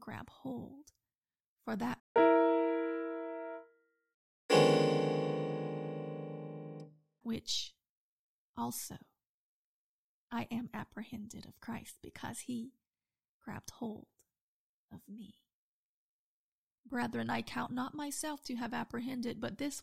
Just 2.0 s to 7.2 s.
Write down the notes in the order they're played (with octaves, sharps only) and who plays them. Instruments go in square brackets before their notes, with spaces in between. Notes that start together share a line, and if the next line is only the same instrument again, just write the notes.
[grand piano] E4 A#4
[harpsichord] D3 D#3 F3 G#3 B3 C#4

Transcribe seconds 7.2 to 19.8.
which also I am apprehended of Christ because he grabbed hold of me. Brethren, I count not myself to have apprehended, but this